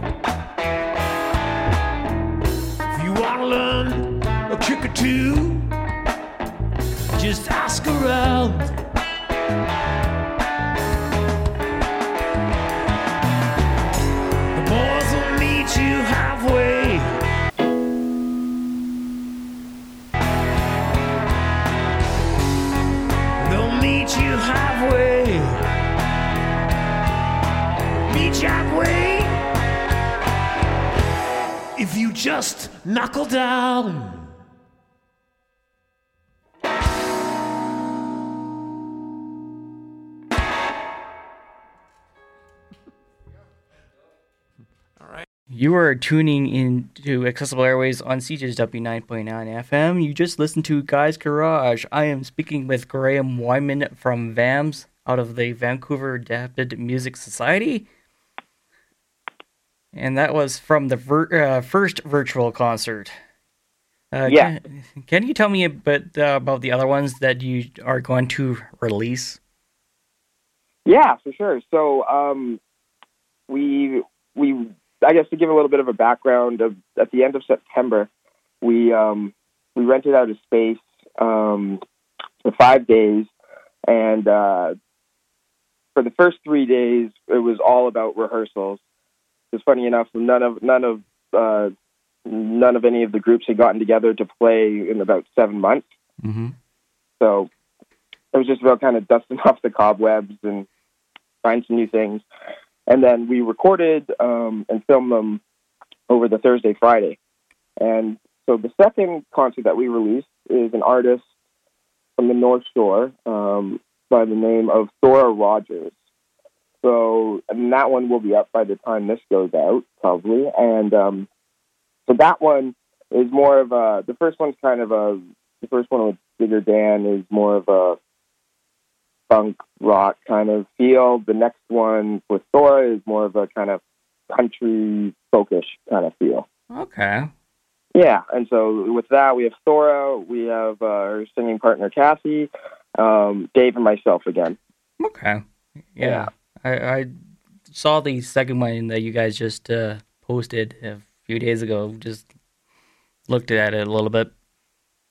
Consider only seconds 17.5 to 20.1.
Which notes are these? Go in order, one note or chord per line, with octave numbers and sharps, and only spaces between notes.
B3 E4 G#4 C#5 F5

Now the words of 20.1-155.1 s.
just knuckle down. You are tuning in to Accessible Airwaves on CJSW 9.9 FM. You just listened to Guy's Garage. I am speaking with Graeme Wyman from VAMS out of the Vancouver Adapted Music Society. And that was from the vir- uh, first virtual concert. Uh, Yeah. Can, can you tell me a bit uh, about the other ones that you are going to release? Yeah, for sure. So um, we we I guess to give a little bit of a background of at the end of September, we um, we rented out a space um, for five days, and uh, for the first three days, it was all about rehearsals. It's funny enough, none of none of uh, none of any of the groups had gotten together to play in about seven months. Mm-hmm. So it was just about kind of dusting off the cobwebs and trying some new things. And then we recorded um, and filmed them over the Thursday, Friday. And so the second concert that we released is an artist from the North Shore um, by the name of Thora Rogers. So and that one will be up by the time this goes out, probably. And um, so that one is more of a. The first one's kind of a. The first one with Digger Dan is more of a funk rock kind of feel. The next one with Thora is more of a kind of country folkish kind of feel. Okay. Yeah, and so with that we have Thora, we have uh, her singing partner Cassie, um, Dave, and myself again. Okay. Yeah. I, I saw the second one that you guys just uh, posted a few days ago. Just looked at it a little bit.